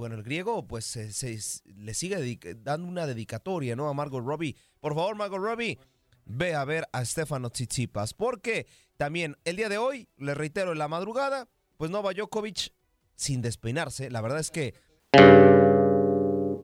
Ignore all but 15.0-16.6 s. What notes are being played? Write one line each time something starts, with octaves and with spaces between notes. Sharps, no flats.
G2 C#3